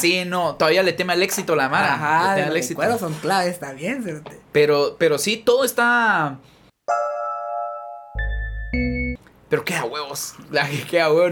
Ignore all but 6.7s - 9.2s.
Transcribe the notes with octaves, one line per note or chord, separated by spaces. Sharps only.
D5 F5 G#5 E6
G#1 A6
C2 B3 C#7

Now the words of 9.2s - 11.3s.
Pero queda huevos. La que queda huevos.